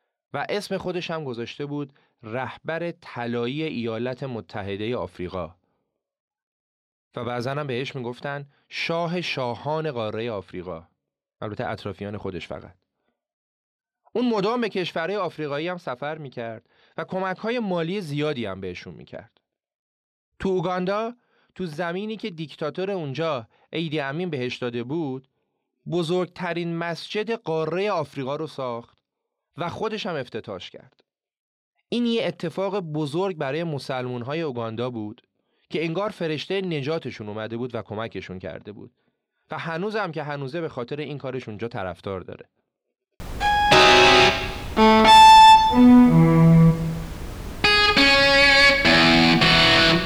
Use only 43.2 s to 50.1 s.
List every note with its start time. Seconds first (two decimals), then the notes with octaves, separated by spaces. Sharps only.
43.40 G#5
43.72 F#3 G3 C4 D#4 F#4 E5
44.77 A3
45.06 A5
45.71 B3
46.11 E3
47.65 G#4
47.97 C#4
48.85 E2
49.42 E3 F#4